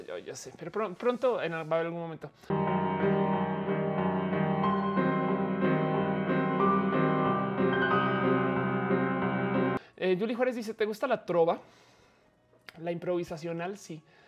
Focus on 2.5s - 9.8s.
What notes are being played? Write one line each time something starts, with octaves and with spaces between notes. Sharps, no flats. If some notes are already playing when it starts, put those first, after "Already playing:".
Already playing: F#2 D#3 G3 A#5
F#2
D#3 G3
F#2
D#3 G3
F#2
D#3 G3
G2 C6
D#3 F#3 C4
G2
D#3 F#3 C4
G2
D#3 F#3 C4
G2 D6
D#3 F#3 C4
C2
C3 F#3 C4
G6
F#6
C2 D#6
C3 F#3 C4
C2
C3 F#3 C4
C2
C3 F#3 C4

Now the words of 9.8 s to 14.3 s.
Eh, Julie Juárez dice: ¿Te gusta la trova? La improvisacional? Sí,